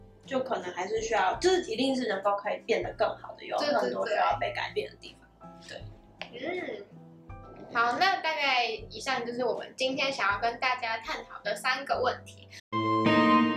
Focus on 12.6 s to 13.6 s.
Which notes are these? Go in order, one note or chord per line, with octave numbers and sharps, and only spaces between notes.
A2 C6
A#3 D#4 A#5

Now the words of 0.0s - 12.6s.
就可能还是需要，就是一定是能够可以变得更好的，有很多需要被改变的地方。对嗯，好，那大概以上就是我们今天想要跟大家探讨的三个问题。